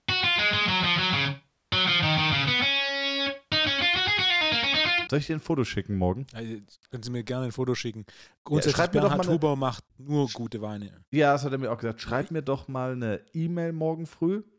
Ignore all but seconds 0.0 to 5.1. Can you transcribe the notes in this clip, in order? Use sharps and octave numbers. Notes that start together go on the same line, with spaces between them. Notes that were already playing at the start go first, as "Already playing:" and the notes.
F#4
F4
G#3
G#3
F#3
F3
F#3
C#3
F#3
F3
D#3
D#3
C#3
B3
C#4
D#4
C#4
F4
F#4
G#4
F#4
F4
D#4
A#3
C#4
D#4
F4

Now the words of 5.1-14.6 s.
Soll ich dir ein Foto schicken morgen? Also, können Sie mir gerne ein Foto schicken. Grundsätzlich, schreib mir doch Bernhard eine- Huber macht nur gute Weine. Ja, das hat er mir auch gesagt. Schreib mir doch mal eine E-Mail morgen früh.